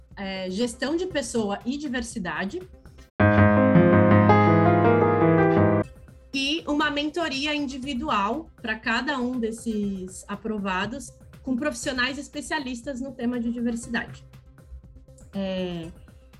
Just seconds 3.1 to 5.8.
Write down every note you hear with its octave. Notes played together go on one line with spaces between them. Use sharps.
G#2
G#2
C4
F3
G#2
G#2
G#4
E3
F4
A#3
G#4
E3
G4
G#2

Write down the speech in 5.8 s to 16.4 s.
e uma mentoria individual para cada um desses aprovados, com profissionais especialistas no tema de diversidade. É,